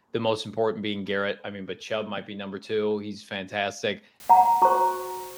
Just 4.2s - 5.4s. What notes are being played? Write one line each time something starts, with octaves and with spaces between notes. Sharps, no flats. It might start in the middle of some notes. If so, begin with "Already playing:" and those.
F#5 A#5
F#4 C5 A#5 C#6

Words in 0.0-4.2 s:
The most important being Garrett. I mean, but Chubb might be number two. He's fantastic.